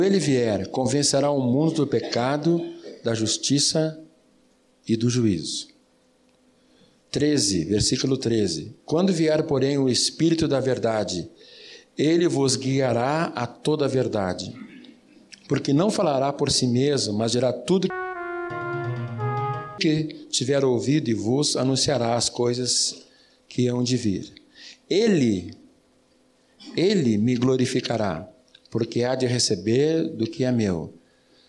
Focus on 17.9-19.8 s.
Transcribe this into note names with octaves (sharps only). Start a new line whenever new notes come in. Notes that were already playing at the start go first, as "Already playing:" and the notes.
Already playing: F#4
F4
D#3 F4
C#3
C#3
B2
A#2
A#2
B2 G#4
C#3
D#3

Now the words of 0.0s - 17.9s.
ele vier, convencerá o mundo do pecado, da justiça e do juízo. 13, versículo 13. Quando vier, porém, o Espírito da Verdade, ele vos guiará a toda a verdade porque não falará por si mesmo, mas dirá tudo